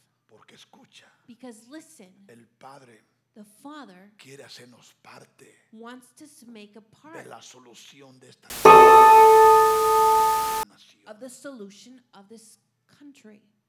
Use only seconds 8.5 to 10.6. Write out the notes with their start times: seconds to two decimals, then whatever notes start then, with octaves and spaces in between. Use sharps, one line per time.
8.65 A4 D#6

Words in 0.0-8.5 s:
Porque escucha, Because listen, el Padre the Father quiere hacernos parte wants to make a de part la solución de esta